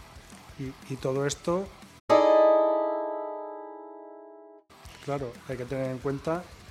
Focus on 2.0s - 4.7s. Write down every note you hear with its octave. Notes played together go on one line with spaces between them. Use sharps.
D#4 E4 G#4 A4 D5 D#5